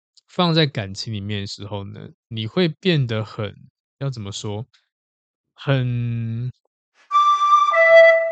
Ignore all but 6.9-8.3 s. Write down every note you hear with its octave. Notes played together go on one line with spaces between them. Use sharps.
D6
E5